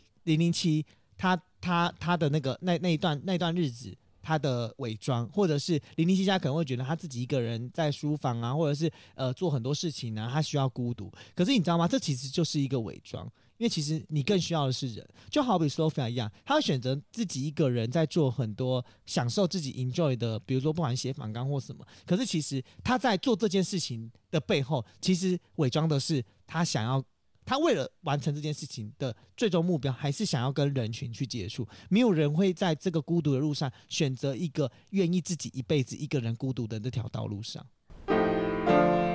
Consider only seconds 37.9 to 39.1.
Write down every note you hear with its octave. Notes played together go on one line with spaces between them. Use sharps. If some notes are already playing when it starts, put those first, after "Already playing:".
A2 F3 A3 D#4 G4
D3 F3 A3 D4 F4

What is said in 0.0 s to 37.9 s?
零零七，他他他的那个那那一段那段日子。他的伪装，或者是零零七家可能会觉得他自己一个人在书房啊，或者是呃做很多事情呢、他需要孤独。可是你知道吗？这其实就是一个伪装，因为其实你更需要的是人。就好比 Sophia 一样，他会选择自己一个人在做很多享受自己 enjoy 的，比如说不管写访纲或什么。可是其实他在做这件事情的背后，其实伪装的是他想要。他为了完成这件事情的最终目标，还是想要跟人群去接触。没有人会在这个孤独的路上选择一个愿意自己一辈子一个人孤独的那条道路上。